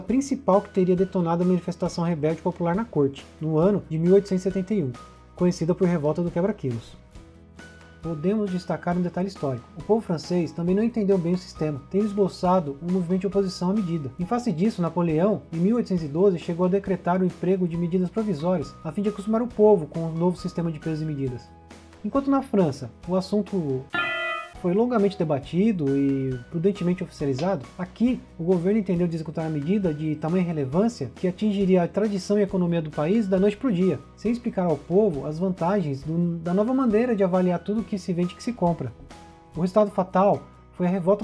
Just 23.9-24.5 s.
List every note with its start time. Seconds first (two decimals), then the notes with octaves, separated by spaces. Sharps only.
23.94 F4
23.98 D#5
24.02 E5